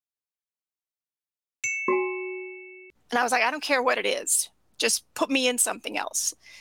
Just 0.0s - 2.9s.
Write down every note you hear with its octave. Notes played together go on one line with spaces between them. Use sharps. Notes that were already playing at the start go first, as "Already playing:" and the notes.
C#7 E7
F#4 G#5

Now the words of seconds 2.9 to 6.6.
and I was like, "I don't care what it is. Just put me in something else."